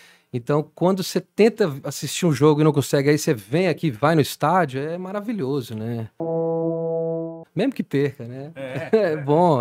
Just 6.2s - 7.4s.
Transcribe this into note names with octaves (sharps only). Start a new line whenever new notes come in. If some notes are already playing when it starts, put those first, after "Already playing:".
Already playing: E3
E3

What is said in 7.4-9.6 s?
Mesmo que perca, né? É, É bom.